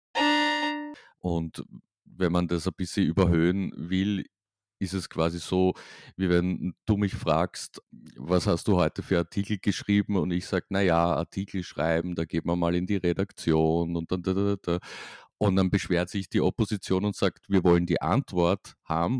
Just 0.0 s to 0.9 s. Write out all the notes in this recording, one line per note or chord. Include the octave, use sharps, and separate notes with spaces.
D4 A#5